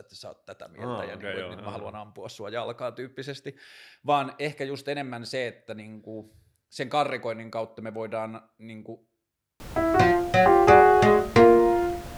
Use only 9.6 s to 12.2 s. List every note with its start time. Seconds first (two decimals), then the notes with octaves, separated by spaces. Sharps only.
9.76 E4
9.94 F#4
9.99 F3 F4
10.34 F#3
10.46 F4 G4
10.67 G3 F#4 G#4
11.02 G#3
11.36 A#3 F4